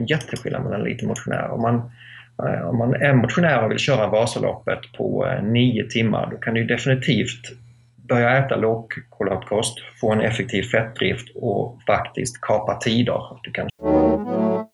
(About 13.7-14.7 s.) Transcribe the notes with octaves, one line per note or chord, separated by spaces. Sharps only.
D#2 D#3 F#3 A3
B3
A3
G#3
A2 F#3 B3
A3
A3